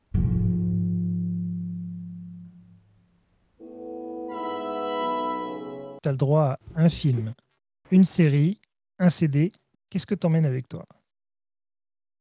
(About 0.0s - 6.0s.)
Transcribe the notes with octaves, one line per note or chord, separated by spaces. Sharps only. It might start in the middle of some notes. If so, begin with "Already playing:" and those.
G#2 F3
A2 B3
G#2 E5 B5
B1
C#3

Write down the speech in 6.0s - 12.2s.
Tu as le droit à un film, une série, un CD Qu'est-ce que tu emmènes avec toi?